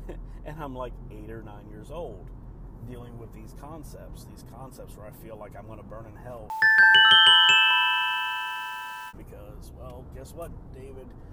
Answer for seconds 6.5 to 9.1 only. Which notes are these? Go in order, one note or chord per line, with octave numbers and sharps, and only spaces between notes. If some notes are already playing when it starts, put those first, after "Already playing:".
Already playing: A5
G6 A6
G6
A5
F#7
E6
G7
B5 F#7
E6 E7
B5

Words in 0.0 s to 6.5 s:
and I'm like eight or nine years old dealing with these concepts, these concepts where I feel like I'm gonna burn in hell